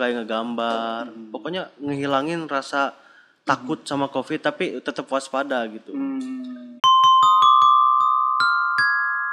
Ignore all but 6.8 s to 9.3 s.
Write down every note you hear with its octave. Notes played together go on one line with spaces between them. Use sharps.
C6
C6
D#6
D6
D6
D#6
F6
G#6